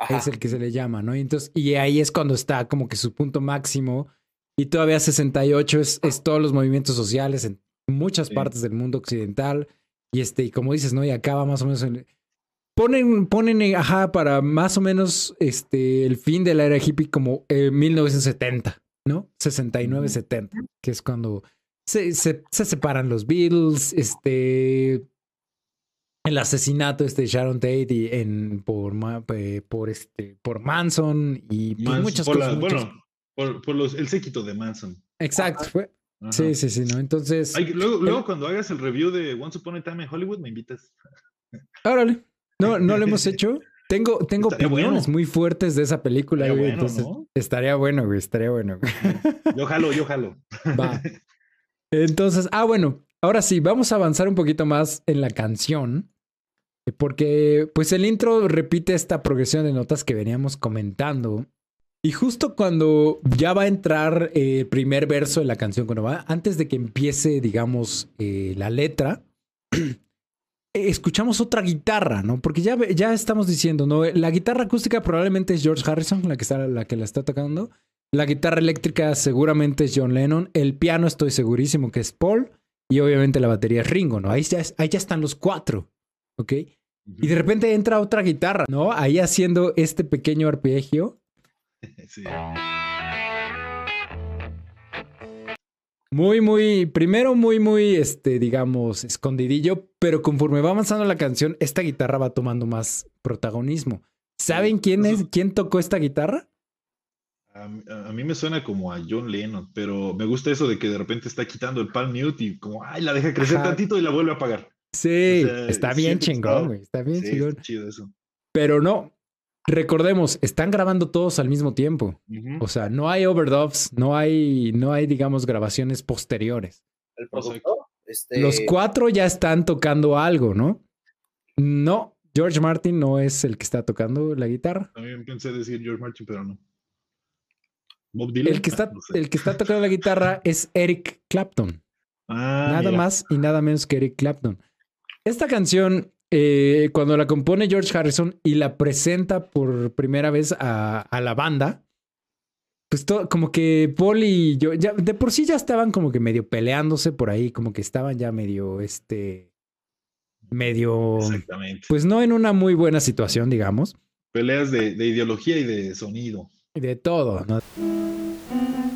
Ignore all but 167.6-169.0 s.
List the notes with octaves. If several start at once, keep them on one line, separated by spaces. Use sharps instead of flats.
G#3 E4
B3 C4